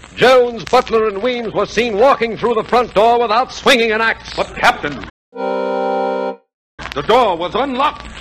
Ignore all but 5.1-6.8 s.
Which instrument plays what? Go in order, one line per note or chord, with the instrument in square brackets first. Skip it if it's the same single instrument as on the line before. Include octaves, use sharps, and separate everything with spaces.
[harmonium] G3 C4 A#4 B4